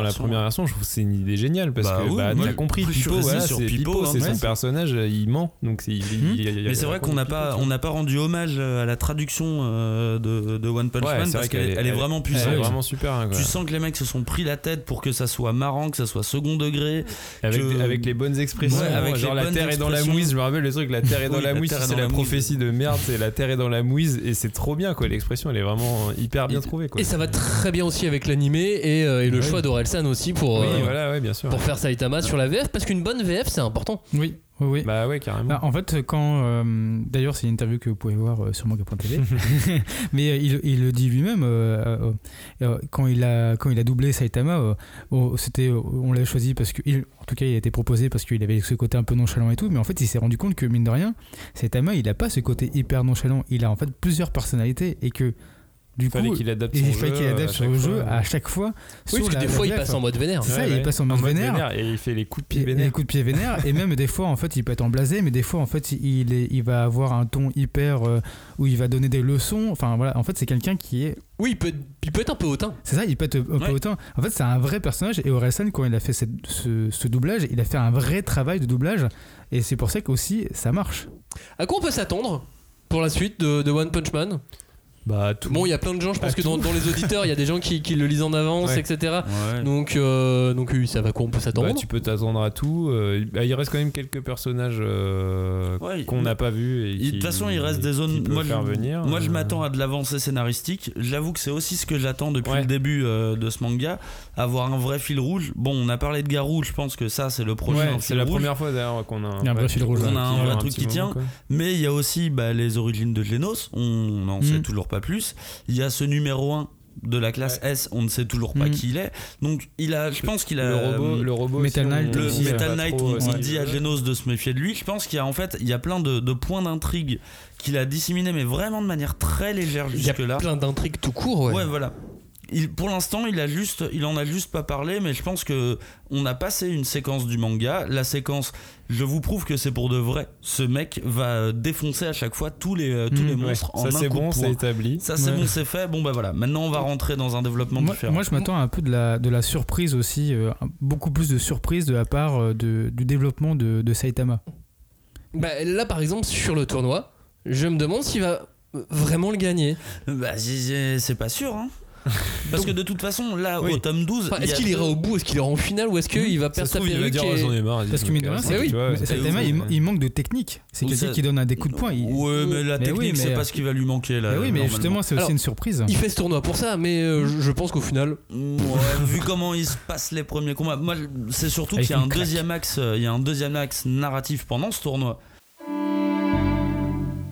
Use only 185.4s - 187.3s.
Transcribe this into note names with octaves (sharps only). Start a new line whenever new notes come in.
G3 D4 E4
F#1